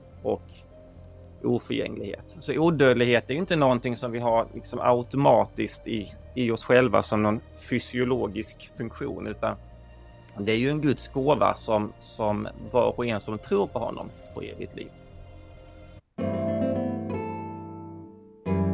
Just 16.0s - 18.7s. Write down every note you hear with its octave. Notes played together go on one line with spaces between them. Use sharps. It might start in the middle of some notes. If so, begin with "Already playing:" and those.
G2 E3 A3 C4
C4
D4
C4
B3
B4
A4
F#2 E3 G3 B4